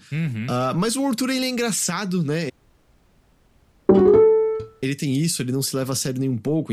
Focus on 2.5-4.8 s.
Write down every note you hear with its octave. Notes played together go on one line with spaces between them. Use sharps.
G3
F#4
G#4
A4